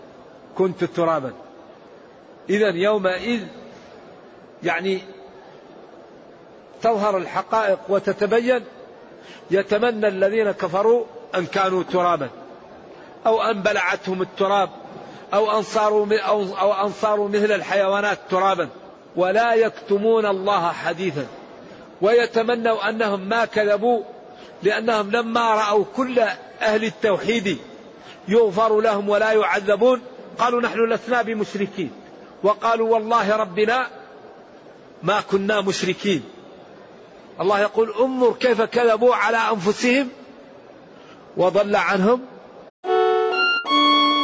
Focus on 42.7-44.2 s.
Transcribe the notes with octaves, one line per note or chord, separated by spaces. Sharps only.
F#4 A4
F6
D4 C#6